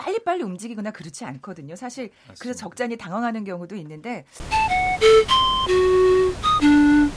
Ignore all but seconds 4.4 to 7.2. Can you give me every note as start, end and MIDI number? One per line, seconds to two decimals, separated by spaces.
4.52 4.69 81
4.69 4.95 78
5.01 5.19 69
5.29 5.65 84
5.68 6.28 66
6.43 6.59 87
6.61 7.05 62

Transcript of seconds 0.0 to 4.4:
빨리빨리 움직이거나 그렇지 않거든요. 사실 맞습니다. 그래서 적잖이 당황하는 경우도 있는데